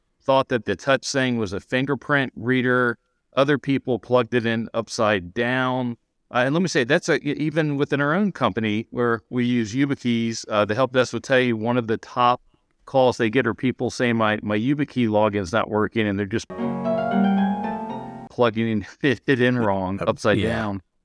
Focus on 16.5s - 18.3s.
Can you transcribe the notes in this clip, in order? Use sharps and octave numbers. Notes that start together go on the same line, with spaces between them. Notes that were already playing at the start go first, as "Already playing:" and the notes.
Already playing: F#2 D#5
C#3 F#3 A#3
A#2 E5
F5
G3 A#3 F#5
G5
G#2 G#5
F3 A3 A5
C3 A#5